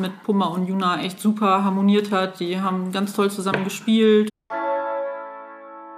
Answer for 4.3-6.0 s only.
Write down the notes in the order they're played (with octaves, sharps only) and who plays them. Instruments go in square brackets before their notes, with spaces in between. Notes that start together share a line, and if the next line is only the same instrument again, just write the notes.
[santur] A3 C#4 E4 A5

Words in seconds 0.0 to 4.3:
mit Pumba und Juna echt super harmoniert hat. Die haben ganz toll zusammen gespielt